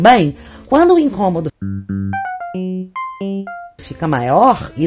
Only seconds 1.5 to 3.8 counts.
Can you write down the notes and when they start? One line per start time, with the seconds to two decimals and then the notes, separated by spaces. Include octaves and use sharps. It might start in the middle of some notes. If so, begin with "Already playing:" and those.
1.62 G2
1.89 G2
2.13 G5
2.25 F#5
2.40 F5
2.54 F#3
2.96 C6
3.21 G3
3.47 F5